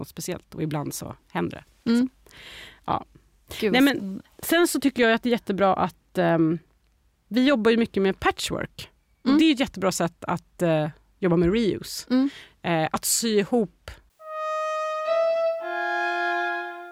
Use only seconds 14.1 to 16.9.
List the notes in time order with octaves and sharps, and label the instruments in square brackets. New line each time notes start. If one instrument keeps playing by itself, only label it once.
[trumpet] D#5
[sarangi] E5
[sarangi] F4 [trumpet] G#5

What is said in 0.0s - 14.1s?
något speciellt och ibland så händer det. Mm. Ja. Gud, Nej, men- Sen så tycker jag att det är jättebra att ehm, vi jobbar ju mycket med patchwork. Och Mm. det är ett jättebra sätt att eh, jobba med reuse. Mm. Eh, att sy ihop